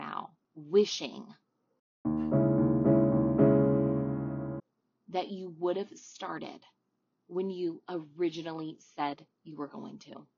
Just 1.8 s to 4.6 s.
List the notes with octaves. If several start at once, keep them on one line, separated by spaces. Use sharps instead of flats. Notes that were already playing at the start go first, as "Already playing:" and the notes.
D#2
C#3 G#3 C#4 E4
D#2
C#3 G#3 C#4 E4
D#2
C#3 G#3 C#4 E4